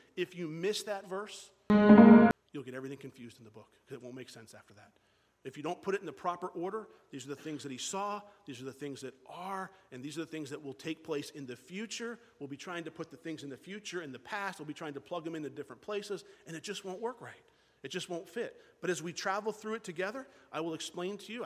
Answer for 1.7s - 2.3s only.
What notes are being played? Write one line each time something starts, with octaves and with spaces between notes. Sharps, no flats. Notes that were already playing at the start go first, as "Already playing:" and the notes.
Already playing: G#3
G#3
A#3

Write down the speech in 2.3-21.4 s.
you'll get everything confused in the book because it won't make sense after that. If you don't put it in the proper order, these are the things that he saw, these are the things that are, and these are the things that will take place in the future. We'll be trying to put the things in the future in the past, we'll be trying to plug them into different places, and it just won't work right. It just won't fit. But as we travel through it together, I will explain to you.